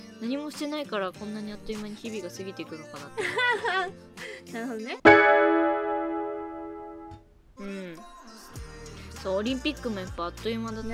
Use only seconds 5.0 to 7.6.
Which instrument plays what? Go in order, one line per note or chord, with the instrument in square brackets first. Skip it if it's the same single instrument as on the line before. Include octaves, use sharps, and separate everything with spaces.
[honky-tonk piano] E4 G#4 D5 F#6 G#6 C#7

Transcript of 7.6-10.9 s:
うん。そうオリンピックもやっぱあっという間だったし。